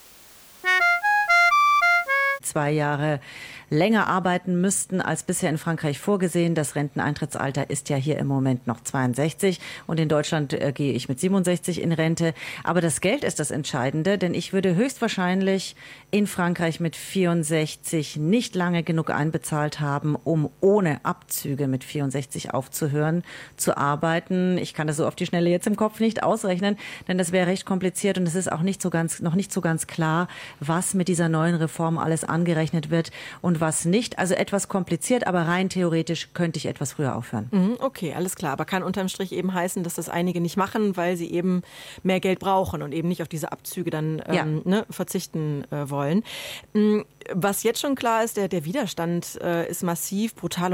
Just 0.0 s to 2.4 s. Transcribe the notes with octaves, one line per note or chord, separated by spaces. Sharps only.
F#4
F5
G#5
F5
D6
F5
C#5